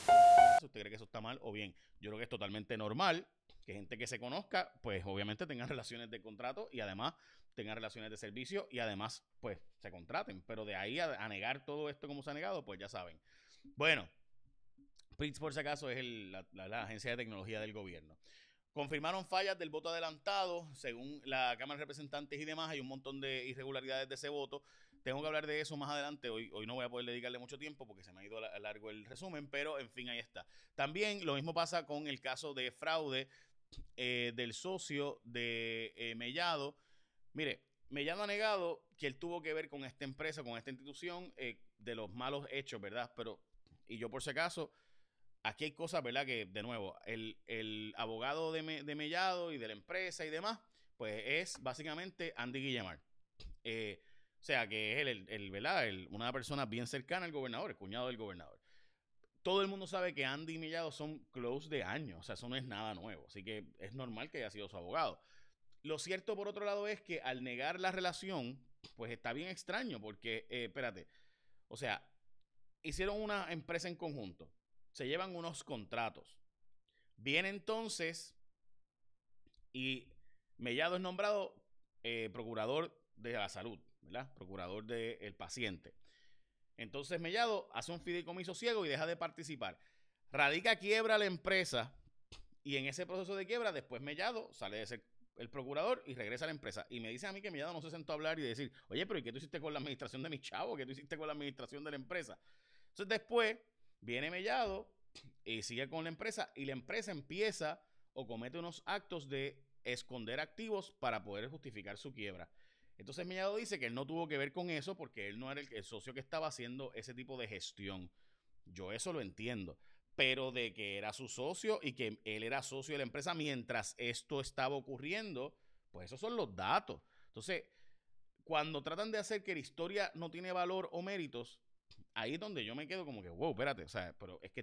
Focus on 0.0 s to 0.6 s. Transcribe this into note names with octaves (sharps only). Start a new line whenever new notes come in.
F5
F#5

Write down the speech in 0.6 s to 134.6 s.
Si usted cree que eso está mal o bien. Yo creo que es totalmente normal que gente que se conozca, pues obviamente tengan relaciones de contrato y además tengan relaciones de servicio y además, pues se contraten. Pero de ahí a negar todo esto como se ha negado, pues ya saben. Bueno, PRITS, por si acaso, es la, agencia de tecnología del gobierno. Confirmaron fallas del voto adelantado, según la Cámara de Representantes y demás, hay un montón de irregularidades de ese voto. Tengo que hablar de eso más adelante, hoy, hoy no voy a poder dedicarle mucho tiempo porque se me ha ido a largo el resumen, pero en fin, ahí está. También lo mismo pasa con el caso de fraude eh, del socio de eh, Mellado. Mire, Mellado ha negado que él tuvo que ver con esta empresa, con esta institución, eh, de los malos hechos, ¿verdad? Pero, y yo por si acaso aquí hay cosas, ¿verdad? Que, de nuevo, el, abogado de, Mellado y de la empresa y demás, pues es básicamente Andy Guillemar. Eh, o sea, que es el, el, ¿verdad? una persona bien cercana al gobernador, el cuñado del gobernador. Todo el mundo sabe que Andy y Mellado son close de años, o sea, eso no es nada nuevo, así que es normal que haya sido su abogado. Lo cierto, por otro lado, es que al negar la relación, pues está bien extraño, porque, eh, espérate, o sea, hicieron una empresa en conjunto se llevan unos contratos. Viene entonces y Mellado es nombrado eh, procurador de la salud, ¿verdad? Procurador del paciente. Entonces Mellado hace un fideicomiso ciego y deja de participar. Radica quiebra la empresa y en ese proceso de quiebra después Mellado sale de ser el procurador y regresa a la empresa. Y me dice a mí que Mellado no se sentó a hablar y decir, oye, pero ¿y qué tú hiciste con la administración de mi chavo? ¿Qué tú hiciste con la administración de la empresa? Entonces después Viene Mellado y sigue con la empresa y la empresa empieza o comete unos actos de esconder activos para poder justificar su quiebra. Entonces Mellado dice que él no tuvo que ver con eso porque él no era el, socio que estaba haciendo ese tipo de gestión. Yo eso lo entiendo. Pero de que era su socio y que él era socio de la empresa mientras esto estaba ocurriendo, pues esos son los datos. Entonces, cuando tratan de hacer que la historia no tiene valor o méritos, ahí es donde yo me quedo como que, wow, espérate, o sea, pero es que